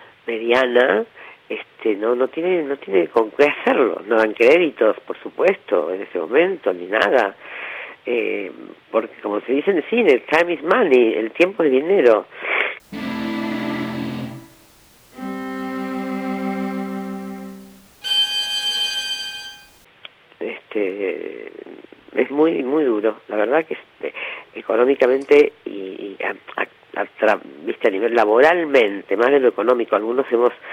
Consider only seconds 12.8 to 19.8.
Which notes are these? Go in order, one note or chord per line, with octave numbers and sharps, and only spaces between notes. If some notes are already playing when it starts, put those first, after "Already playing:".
C3 A3 D4 E4
G3 C4
G#5 G6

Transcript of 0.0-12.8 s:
mediana, este no no tiene no tiene con qué hacerlo. No dan créditos por supuesto en ese momento ni nada eh, porque como se dice en el cine, time is money, el tiempo es dinero.